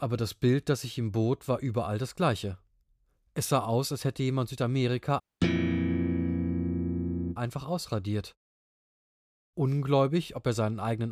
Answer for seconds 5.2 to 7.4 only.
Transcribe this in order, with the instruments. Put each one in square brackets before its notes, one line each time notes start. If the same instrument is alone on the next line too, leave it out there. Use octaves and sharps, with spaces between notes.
[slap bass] F2 A#2 E3